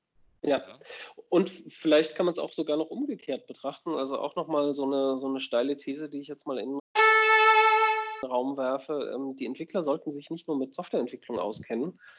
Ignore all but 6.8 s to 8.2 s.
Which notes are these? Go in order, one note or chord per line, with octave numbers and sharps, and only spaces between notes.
A4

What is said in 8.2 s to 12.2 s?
Raum werfe. Ähm, die Entwickler sollten sich nicht nur mit Softwareentwicklung auskennen,